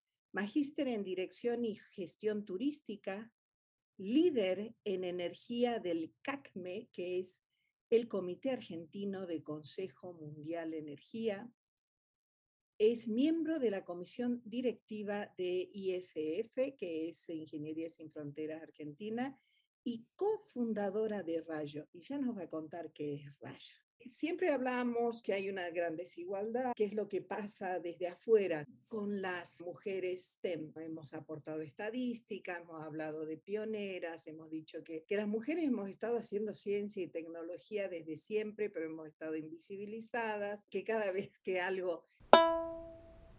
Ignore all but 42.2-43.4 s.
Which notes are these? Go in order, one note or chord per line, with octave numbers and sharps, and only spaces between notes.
E4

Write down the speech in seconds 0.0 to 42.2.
magíster en dirección y gestión turística, líder en energía del CACME, que es el Comité Argentino de Consejo Mundial Energía, es miembro de la comisión directiva de ISF, que es Ingeniería Sin Fronteras Argentina, y cofundadora de Rayo. Y ya nos va a contar qué es Rayo. Siempre hablamos que hay una gran desigualdad, qué es lo que pasa desde afuera con las mujeres STEM. Hemos aportado estadísticas, hemos hablado de pioneras, hemos dicho que, que las mujeres hemos estado haciendo ciencia y tecnología desde siempre, pero hemos estado invisibilizadas, que cada vez que algo